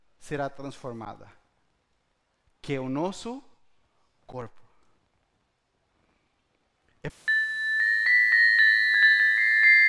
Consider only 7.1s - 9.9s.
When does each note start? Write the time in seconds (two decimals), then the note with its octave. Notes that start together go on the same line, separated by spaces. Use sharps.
7.28 A6
7.80 A#6
8.06 B6
8.32 A#6
8.59 A6
8.94 G#6
9.03 A6
9.20 A6
9.38 C7
9.63 C7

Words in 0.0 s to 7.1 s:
será transformada, que é o nosso corpo. É